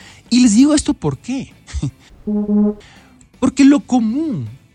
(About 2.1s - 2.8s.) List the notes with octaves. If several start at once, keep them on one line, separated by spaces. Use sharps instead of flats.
G#3
G#3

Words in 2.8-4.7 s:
Porque lo común